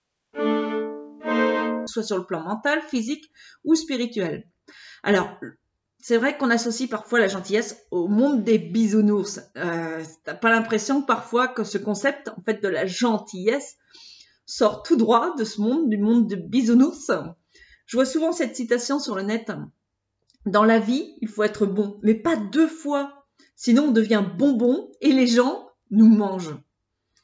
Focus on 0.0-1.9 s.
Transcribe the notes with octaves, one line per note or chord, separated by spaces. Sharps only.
A3 D4 A4
A#3 D#4 A4 C5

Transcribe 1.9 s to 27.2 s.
soit sur le plan mental, physique ou spirituel. Alors, c'est vrai qu'on associe parfois la gentillesse au monde des bisounours. Euh, T'as pas l'impression parfois que ce concept, en fait, de la gentillesse sort tout droit de ce monde, du monde de bisounours? Je vois souvent cette citation sur le net. Dans la vie, il faut être bon, mais pas deux fois. Sinon, on devient bonbon et les gens nous mange.